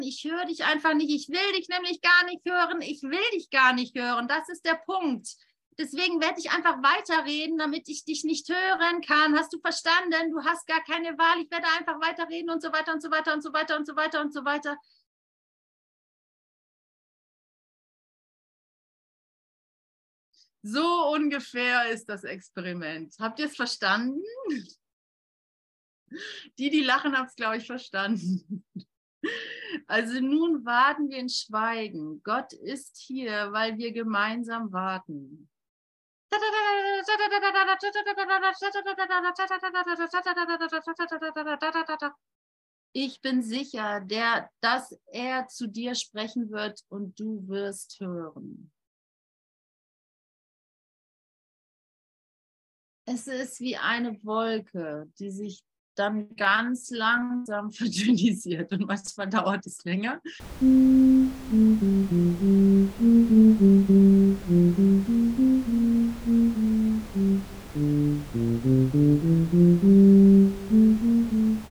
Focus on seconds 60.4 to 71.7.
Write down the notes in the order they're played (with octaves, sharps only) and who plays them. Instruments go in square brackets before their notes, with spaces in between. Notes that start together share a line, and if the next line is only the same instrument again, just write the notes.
[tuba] C4
A3
G3
F3
G3
A#3
A3
G3
G3
F3
G3
A#3
C4
A#3
A#3
A3
G3
D3
A#2
C3
D3
E3
F3
G3
A3
A#3
A3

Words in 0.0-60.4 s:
Ich höre dich einfach nicht. Ich will dich nämlich gar nicht hören. Ich will dich gar nicht hören. Das ist der Punkt. Deswegen werde ich einfach weiterreden, damit ich dich nicht hören kann. Hast du verstanden? Du hast gar keine Wahl. Ich werde einfach weiterreden und so weiter und so weiter und so weiter und so weiter und so weiter. So ungefähr ist das Experiment. Habt ihr es verstanden? Die, die lachen, haben es, glaube ich, verstanden. Also nun warten wir in Schweigen. Gott ist hier, weil wir gemeinsam warten. Ich bin sicher, der, dass er zu dir sprechen wird und du wirst hören. Es ist wie eine Wolke, die sich dann ganz langsam verdünnisiert und manchmal dauert es länger